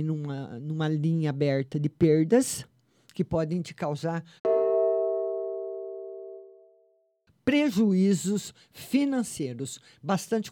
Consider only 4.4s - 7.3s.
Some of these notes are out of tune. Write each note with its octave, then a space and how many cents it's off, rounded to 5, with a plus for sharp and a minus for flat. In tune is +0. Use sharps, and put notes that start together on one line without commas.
G4 -10 A#4 -25 E5 -20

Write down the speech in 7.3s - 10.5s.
prejuízos financeiros. Bastante